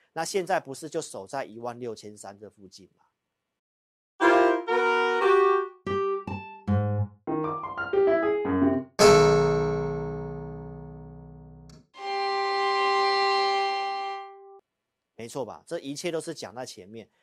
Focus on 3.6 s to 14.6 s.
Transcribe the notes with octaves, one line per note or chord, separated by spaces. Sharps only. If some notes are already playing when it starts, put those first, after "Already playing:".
E4 F4 G4 A#4 C5
B3 F#4 A#4
F#4 G4
G4
A5
G#2
D#3
D6
C6
F6
G4
E4
G#4
F#2
C3
B1 D#3 G#3 A4 G#5
G4 C6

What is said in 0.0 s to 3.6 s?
那现在不是就守在一万六千三这附近吗？